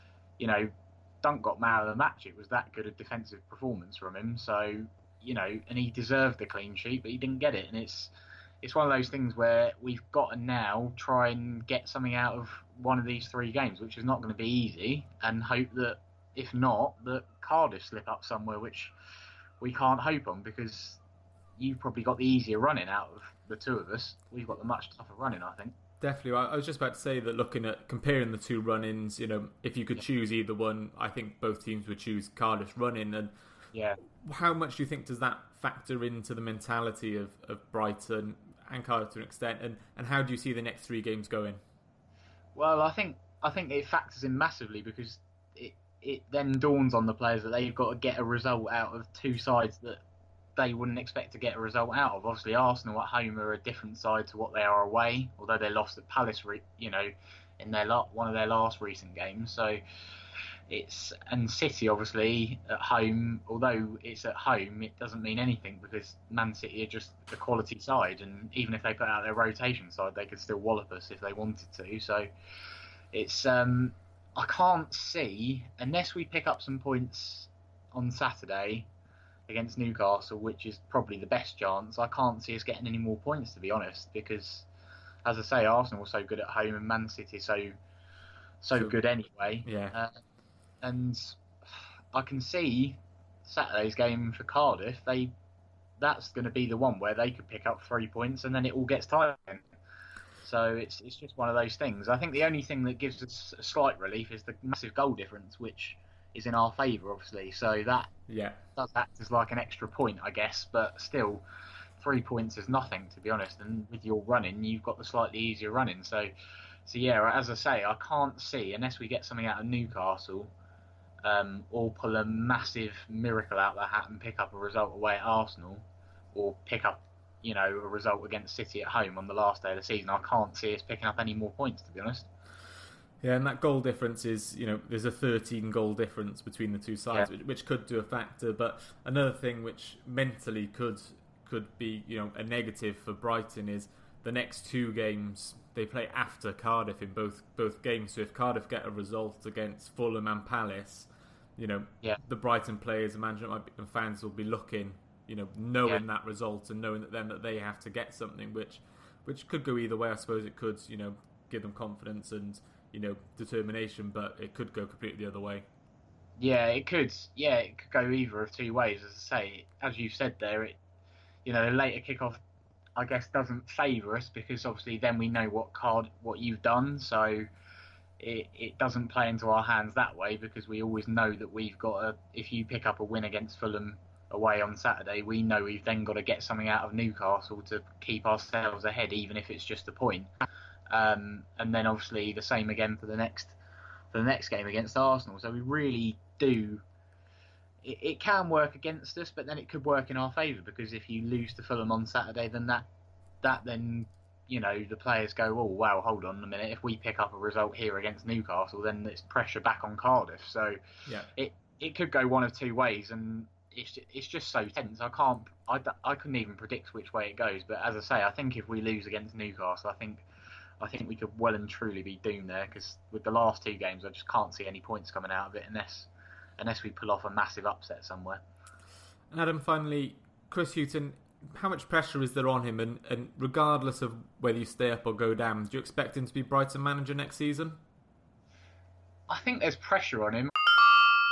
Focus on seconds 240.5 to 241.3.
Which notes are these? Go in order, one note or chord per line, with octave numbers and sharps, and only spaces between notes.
D#6
F6
D6